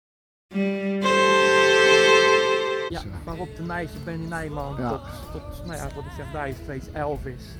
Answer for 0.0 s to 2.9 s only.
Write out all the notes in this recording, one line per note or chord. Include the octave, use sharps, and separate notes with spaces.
G3
G4 A4 C5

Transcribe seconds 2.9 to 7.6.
Ja, eh. van Rob de Nijs, Benny Nijman Ja. tot, tot, nou ja, wat ik zeg, Straits, Elvis.